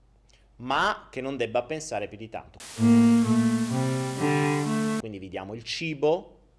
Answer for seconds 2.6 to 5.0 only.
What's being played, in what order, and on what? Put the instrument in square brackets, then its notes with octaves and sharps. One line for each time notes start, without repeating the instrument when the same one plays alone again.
[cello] A2 [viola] A#3
[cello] A#2 [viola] A3
[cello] C3 [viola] G3
[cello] D3 [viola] G3
[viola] A3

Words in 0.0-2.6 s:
ma che non debba pensare più di tanto.